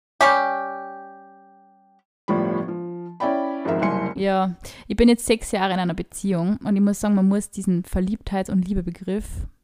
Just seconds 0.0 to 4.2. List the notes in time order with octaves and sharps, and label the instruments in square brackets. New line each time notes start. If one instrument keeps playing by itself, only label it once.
[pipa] G3 C#4 G4
[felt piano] G1 A2 F3 G3 B5
F3
C#4 E4 D5 G5 B5
G#1 F2 G#2 A#4 E5
F#1 C2 E4 G#5 C6 C#7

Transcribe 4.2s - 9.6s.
Ja, ich bin jetzt sechs Jahre in einer Beziehung und ich muss sagen, man muss diesen Verliebtheits- und Liebebegriff